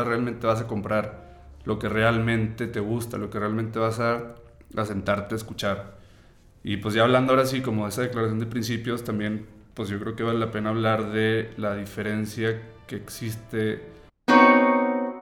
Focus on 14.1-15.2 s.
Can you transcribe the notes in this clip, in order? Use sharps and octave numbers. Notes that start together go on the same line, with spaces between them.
B3 C4 D#4 F#4 C#5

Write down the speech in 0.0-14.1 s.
realmente vas a comprar lo que realmente te gusta, lo que realmente vas a, sentarte a escuchar. Y pues ya hablando ahora sí como de esa declaración de principios, también pues yo creo que vale la pena hablar de la diferencia que existe